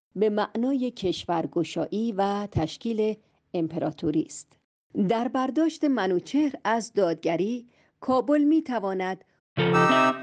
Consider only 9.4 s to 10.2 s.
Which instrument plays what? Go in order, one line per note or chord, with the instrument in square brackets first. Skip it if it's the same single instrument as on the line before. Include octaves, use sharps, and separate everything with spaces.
[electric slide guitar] C#3 F3 A4
[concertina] D#4 G4 E6
[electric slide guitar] C4 E5